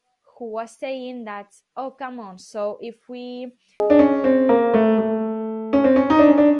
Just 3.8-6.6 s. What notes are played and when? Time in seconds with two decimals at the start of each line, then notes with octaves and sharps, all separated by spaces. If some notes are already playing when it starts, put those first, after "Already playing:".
Already playing: G#4 D#5
3.90 D4
3.99 C#4
4.24 C4
4.49 A#3
4.74 A3
4.98 A3
5.73 C#4
5.84 C4
5.96 C#4
6.10 D#4
6.19 D4
6.29 C#4
6.38 D4